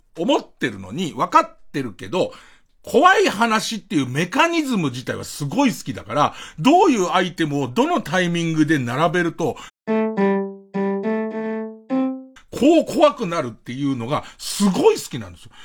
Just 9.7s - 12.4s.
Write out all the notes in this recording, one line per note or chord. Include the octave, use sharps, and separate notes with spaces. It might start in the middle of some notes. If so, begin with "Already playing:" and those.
A3
G3
G3
A3
A3
C4